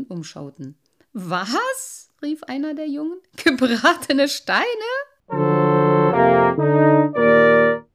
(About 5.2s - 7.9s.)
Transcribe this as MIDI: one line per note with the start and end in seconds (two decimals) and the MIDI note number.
5.31 6.09 50
5.31 6.09 53
5.31 6.09 54
5.31 6.09 69
5.31 6.09 72
6.12 6.51 41
6.12 6.51 48
6.12 6.51 58
6.58 7.05 50
6.58 7.05 62
6.58 7.05 63
7.16 7.74 39
7.16 7.74 46
7.16 7.74 70
7.16 7.74 74